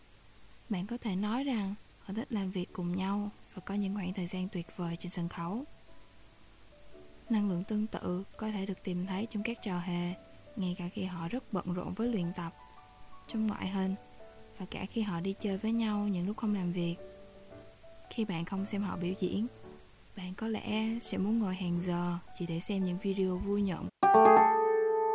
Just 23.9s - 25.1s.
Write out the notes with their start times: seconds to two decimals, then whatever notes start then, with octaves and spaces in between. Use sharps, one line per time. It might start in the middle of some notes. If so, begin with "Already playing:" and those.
24.03 G4
24.14 A3
24.25 G#4
24.36 A4